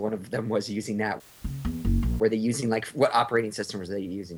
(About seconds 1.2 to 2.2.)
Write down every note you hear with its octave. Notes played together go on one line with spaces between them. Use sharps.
C#3
E2
F#1
A#1